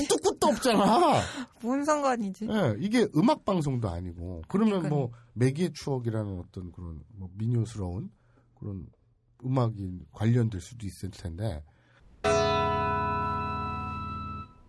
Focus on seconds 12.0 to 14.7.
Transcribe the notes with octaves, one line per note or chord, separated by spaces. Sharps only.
E2 G#2 C#3 B3 G#4 E5 E6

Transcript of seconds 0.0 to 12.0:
밑도 끝도 없잖아. 뭔 상관이지? 예, 이게 음악 방송도 아니고 그러면 그러니까요. 뭐 매기의 추억이라는 어떤 그런 뭐 민요스러운 그런 음악이 관련될 수도 있을 텐데